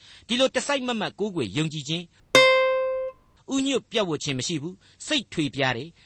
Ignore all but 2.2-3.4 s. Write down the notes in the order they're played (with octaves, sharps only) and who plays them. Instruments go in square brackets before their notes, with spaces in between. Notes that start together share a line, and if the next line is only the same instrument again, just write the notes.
[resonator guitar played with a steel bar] C5